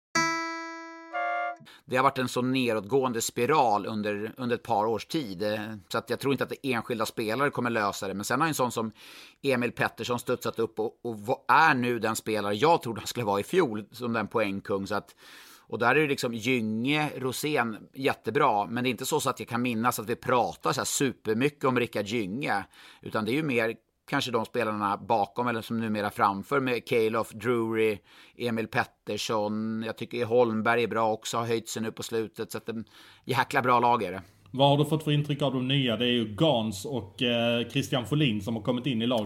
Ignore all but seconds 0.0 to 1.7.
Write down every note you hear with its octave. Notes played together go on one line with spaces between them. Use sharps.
E4
C#5 D5 F5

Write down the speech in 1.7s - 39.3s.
det har varit en så nedåtgående spiral under, under ett par års tid. Eh, så att jag tror inte att det enskilda spelare kommer lösa det. Men sen har en sån som Emil Pettersson studsat upp och, och är nu den spelare jag trodde han skulle vara i fjol som den poängkung. Så att och där är det liksom Gynge, Rosén, jättebra. Men det är inte så, så att jag kan minnas att vi pratar så här supermycket om Rickard Gynge. Utan det är ju mer kanske de spelarna bakom eller som numera framför med Kalof, Drury, Emil Pettersson. Jag tycker Holmberg är bra också, har höjt sig nu på slutet. Så att det jäkla bra lag är det. Vad har du fått för intryck av de nya? Det är ju Gans och eh, Christian Folin som har kommit in i laget.